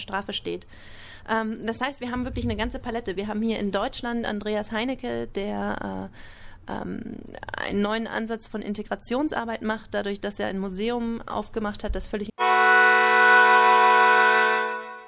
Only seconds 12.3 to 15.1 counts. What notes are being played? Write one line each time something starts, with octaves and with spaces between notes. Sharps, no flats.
A3 F#4 B4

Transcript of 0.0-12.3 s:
Strafe steht. Ähm, das heißt, wir haben wirklich eine ganze Palette. Wir haben hier in Deutschland Andreas Heinecke, der äh, ähm, einen neuen Ansatz von Integrationsarbeit macht, dadurch, dass er ein Museum aufgemacht hat, das völlig